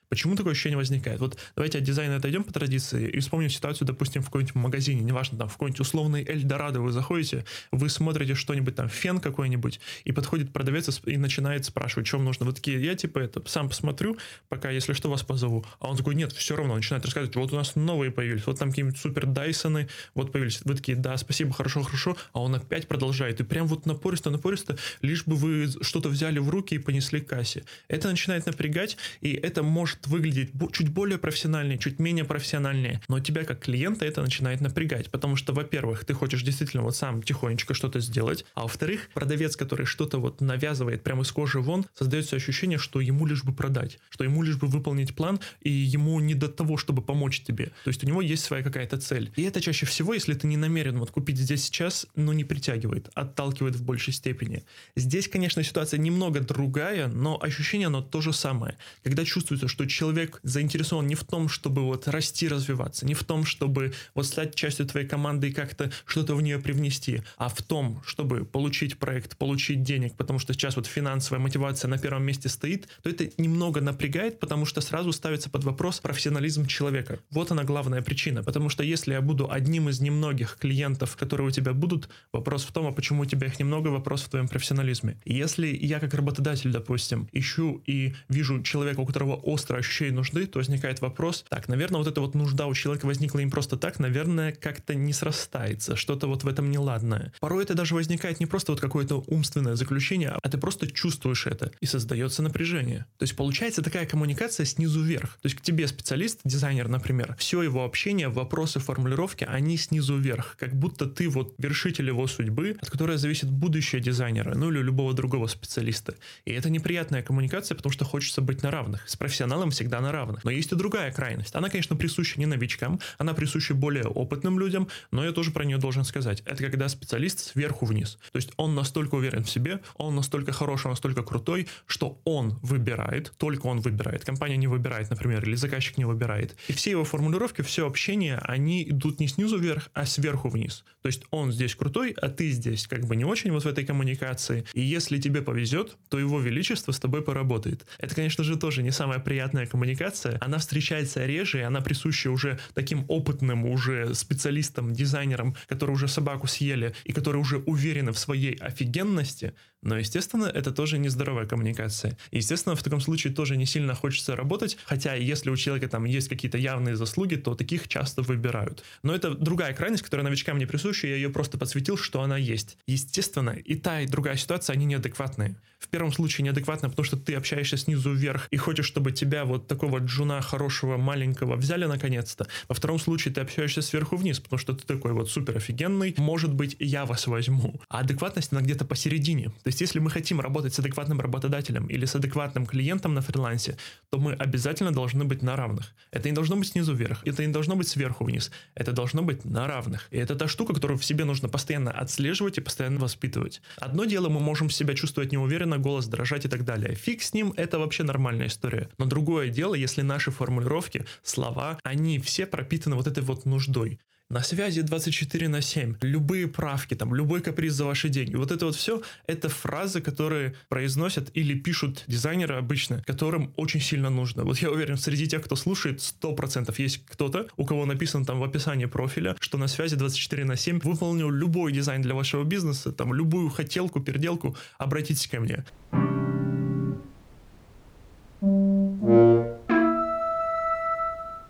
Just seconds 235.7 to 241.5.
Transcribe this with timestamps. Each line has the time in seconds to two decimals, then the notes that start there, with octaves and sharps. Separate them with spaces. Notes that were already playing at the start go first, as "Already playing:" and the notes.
235.93 E2 G#2 C3 G3 C#4 D4
238.42 G3
239.01 A#2 G#3
239.15 A#4
239.69 A#3 E4 E5 E6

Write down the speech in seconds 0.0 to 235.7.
Почему такое ощущение возникает? Вот давайте от дизайна отойдем по традиции и вспомним ситуацию, допустим, в каком-нибудь магазине, неважно, там, в какой-нибудь условный Эльдорадо вы заходите, вы смотрите что-нибудь там, фен какой-нибудь, и подходит продавец и начинает спрашивать, вам нужно. Вы такие, я типа это сам посмотрю, пока, если что, вас позову. А он такой, нет, все равно, начинает рассказывать, вот у нас новые появились, вот там какие-нибудь супер Дайсоны, вот появились. Вы такие, да, спасибо, хорошо, хорошо, а он опять продолжает. И прям вот напористо, напористо, лишь бы вы что-то взяли в руки и понесли к кассе. Это начинает напрягать, и это может может выглядеть чуть более профессиональнее, чуть менее профессиональнее, но тебя как клиента это начинает напрягать, потому что, во-первых, ты хочешь действительно вот сам тихонечко что-то сделать, а во-вторых, продавец, который что-то вот навязывает прямо из кожи вон, создается ощущение, что ему лишь бы продать, что ему лишь бы выполнить план, и ему не до того, чтобы помочь тебе. То есть у него есть своя какая-то цель. И это чаще всего, если ты не намерен вот купить здесь сейчас, но не притягивает, отталкивает в большей степени. Здесь, конечно, ситуация немного другая, но ощущение оно то же самое. Когда чувствуется, что человек заинтересован не в том, чтобы вот расти, развиваться, не в том, чтобы вот стать частью твоей команды и как-то что-то в нее привнести, а в том, чтобы получить проект, получить денег, потому что сейчас вот финансовая мотивация на первом месте стоит, то это немного напрягает, потому что сразу ставится под вопрос профессионализм человека. Вот она главная причина, потому что если я буду одним из немногих клиентов, которые у тебя будут, вопрос в том, а почему у тебя их немного, вопрос в твоем профессионализме. Если я как работодатель, допустим, ищу и вижу человека, у которого остро ощущение нужды, то возникает вопрос, так, наверное, вот эта вот нужда у человека возникла им просто так, наверное, как-то не срастается, что-то вот в этом неладное. Порой это даже возникает не просто вот какое-то умственное заключение, а ты просто чувствуешь это, и создается напряжение. То есть получается такая коммуникация снизу вверх. То есть к тебе специалист, дизайнер, например, все его общение, вопросы, формулировки, они снизу вверх, как будто ты вот вершитель его судьбы, от которой зависит будущее дизайнера, ну или любого другого специалиста. И это неприятная коммуникация, потому что хочется быть на равных. С профессионалом целом всегда на равных. Но есть и другая крайность. Она, конечно, присуща не новичкам, она присуща более опытным людям, но я тоже про нее должен сказать. Это когда специалист сверху вниз. То есть он настолько уверен в себе, он настолько хороший, настолько крутой, что он выбирает, только он выбирает. Компания не выбирает, например, или заказчик не выбирает. И все его формулировки, все общение, они идут не снизу вверх, а сверху вниз. То есть он здесь крутой, а ты здесь как бы не очень вот в этой коммуникации. И если тебе повезет, то его величество с тобой поработает. Это, конечно же, тоже не самое приятное понятная коммуникация, она встречается реже, и она присуща уже таким опытным уже специалистам, дизайнерам, которые уже собаку съели и которые уже уверены в своей офигенности, но, естественно, это тоже нездоровая коммуникация. естественно, в таком случае тоже не сильно хочется работать, хотя если у человека там есть какие-то явные заслуги, то таких часто выбирают. Но это другая крайность, которая новичкам не присуща, я ее просто подсветил, что она есть. Естественно, и та, и другая ситуация, они неадекватные. В первом случае неадекватно, потому что ты общаешься снизу вверх и хочешь, чтобы тебя вот такого джуна хорошего, маленького взяли наконец-то. Во втором случае ты общаешься сверху вниз, потому что ты такой вот супер офигенный, может быть, я вас возьму. А адекватность, она где-то посередине. То есть, если мы хотим работать с адекватным работодателем или с адекватным клиентом на фрилансе, то мы обязательно должны быть на равных. Это не должно быть снизу вверх, это не должно быть сверху вниз, это должно быть на равных. И это та штука, которую в себе нужно постоянно отслеживать и постоянно воспитывать. Одно дело, мы можем себя чувствовать неуверенно, голос дрожать и так далее. Фиг с ним, это вообще нормальная история. Но другое дело, если наши формулировки, слова, они все пропитаны вот этой вот нуждой на связи 24 на 7, любые правки, там, любой каприз за ваши деньги. Вот это вот все, это фразы, которые произносят или пишут дизайнеры обычно, которым очень сильно нужно. Вот я уверен, среди тех, кто слушает, 100% есть кто-то, у кого написано там в описании профиля, что на связи 24 на 7 выполнил любой дизайн для вашего бизнеса, там, любую хотелку, переделку, обратитесь ко мне.